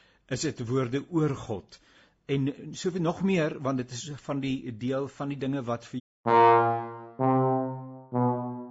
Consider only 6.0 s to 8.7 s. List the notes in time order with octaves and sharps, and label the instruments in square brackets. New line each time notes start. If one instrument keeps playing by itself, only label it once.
[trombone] A#2
C3
B2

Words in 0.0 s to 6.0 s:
is dit woorde oor God en soveel nog meer want dit is van die deel van die dinge wat vir